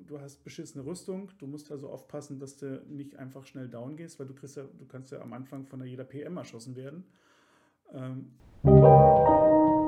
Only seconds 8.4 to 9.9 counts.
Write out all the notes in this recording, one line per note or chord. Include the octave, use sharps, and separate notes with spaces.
D2 C#3 G#3 G4 D#5
A#4 B4 C#5 D#5 G5
D#4 D#5 A#5